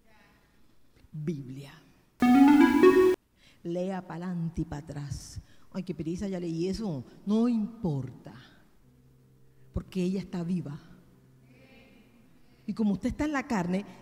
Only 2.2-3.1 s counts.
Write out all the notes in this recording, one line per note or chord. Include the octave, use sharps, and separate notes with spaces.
B3
C#4
D4
E4
F#4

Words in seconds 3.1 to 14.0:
Lea para adelante y para atrás. Ay, qué pereza, ya leí eso. No importa. Porque ella está viva. Y como usted está en la carne,